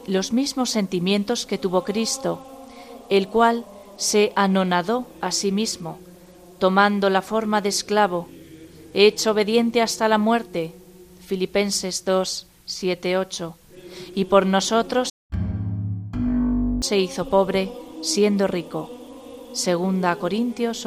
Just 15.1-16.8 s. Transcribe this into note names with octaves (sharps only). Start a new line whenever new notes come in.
F2 G#2
G1